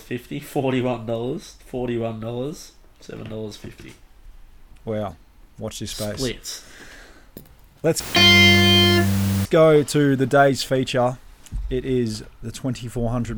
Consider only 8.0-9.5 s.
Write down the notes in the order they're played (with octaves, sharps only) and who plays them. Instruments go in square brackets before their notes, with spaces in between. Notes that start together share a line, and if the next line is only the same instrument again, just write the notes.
[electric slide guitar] G2 [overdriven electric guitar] F4